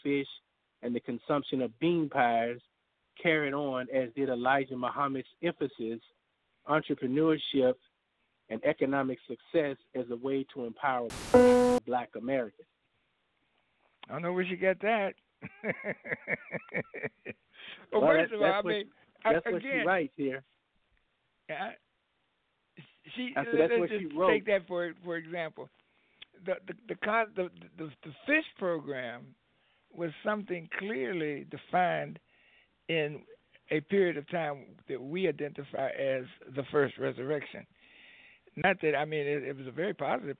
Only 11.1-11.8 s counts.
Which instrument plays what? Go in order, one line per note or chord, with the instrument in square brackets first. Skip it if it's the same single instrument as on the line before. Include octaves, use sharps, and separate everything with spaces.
[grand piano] B3